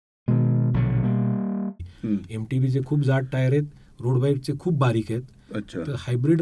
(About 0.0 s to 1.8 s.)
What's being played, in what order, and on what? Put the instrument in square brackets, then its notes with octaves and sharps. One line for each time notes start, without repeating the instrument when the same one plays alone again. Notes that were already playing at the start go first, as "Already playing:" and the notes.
[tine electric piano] B2 [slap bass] D#3 G#3
[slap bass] A#1 D3 F#3
G3 A#3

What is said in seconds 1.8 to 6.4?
हम्म. एम टी बीचे खूप जाड टायर आहेत. रोड बाईकचे खूप बारीक आहेत. अच्छा. तर हायब्रिड